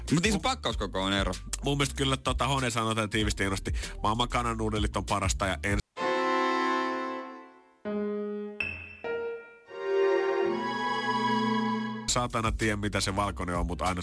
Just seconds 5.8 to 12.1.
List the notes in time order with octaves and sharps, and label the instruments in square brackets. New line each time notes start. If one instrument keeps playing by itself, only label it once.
[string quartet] C4 E4 F#4 A4 C5
[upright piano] G#3
E7
A#4
[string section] F4 G4 A#4 C#5 A#5
B2 A3 G#4 B5 C#6 G#6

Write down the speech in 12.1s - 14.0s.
saatana tiedä mitä se valkoinen on, mutta aina